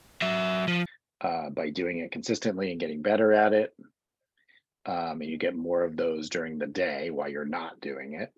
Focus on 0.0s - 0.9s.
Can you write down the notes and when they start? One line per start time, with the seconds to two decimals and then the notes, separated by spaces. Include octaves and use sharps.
0.22 F#3 E5
0.68 F3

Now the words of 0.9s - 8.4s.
uh, by doing it consistently and getting better at it. Um, and you get more of those during the day while you're not doing it.